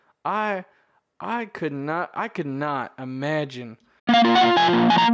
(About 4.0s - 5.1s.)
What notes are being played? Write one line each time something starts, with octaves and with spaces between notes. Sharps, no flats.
A#3 F5
F4
F#5
F4
F3 G#5
A#3
F3 G#5
A#5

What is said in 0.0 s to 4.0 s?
I I could not I could not imagine